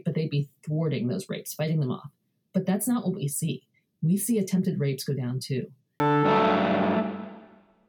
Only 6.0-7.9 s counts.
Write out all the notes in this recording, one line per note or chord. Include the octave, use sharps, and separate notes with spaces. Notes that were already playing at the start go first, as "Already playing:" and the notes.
Already playing: D3 A4
G2 F#3 A3